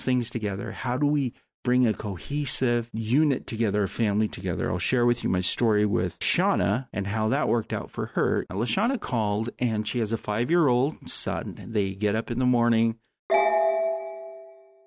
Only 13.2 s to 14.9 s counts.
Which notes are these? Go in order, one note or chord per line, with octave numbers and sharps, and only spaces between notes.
G4 E5 F5 G#5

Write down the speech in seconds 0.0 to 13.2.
things together? How do we bring a cohesive unit together, a family together? I'll share with you my story with Shauna and how that worked out for her. Lashana called and she has a five year old son. They get up in the morning.